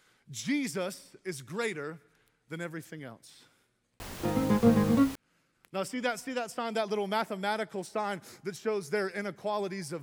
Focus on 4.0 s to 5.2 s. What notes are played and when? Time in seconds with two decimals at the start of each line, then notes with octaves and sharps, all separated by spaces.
4.23 G#2 D#3 F4
4.36 C4
4.50 G#3
4.62 G#2 A#3
4.66 D#3
4.76 G#3
4.88 A#3
4.97 C#4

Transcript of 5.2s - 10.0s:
Now, see that, see that sign, that little mathematical sign that shows their inequalities of